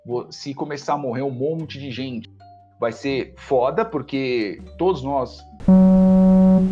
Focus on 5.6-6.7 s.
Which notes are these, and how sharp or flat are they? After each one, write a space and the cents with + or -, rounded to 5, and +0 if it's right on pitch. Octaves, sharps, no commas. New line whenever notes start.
F#3 +25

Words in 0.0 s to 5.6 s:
se começar a morrer um monte de gente, vai ser foda, porque todos nós